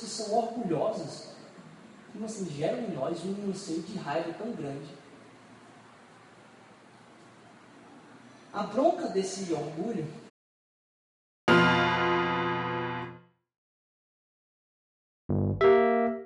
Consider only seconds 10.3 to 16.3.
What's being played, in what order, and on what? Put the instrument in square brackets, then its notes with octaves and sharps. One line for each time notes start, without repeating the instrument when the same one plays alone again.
[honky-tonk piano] F2 B2 B3 F4 F6
[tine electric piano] G1
[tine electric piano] A#3 E5 [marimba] G4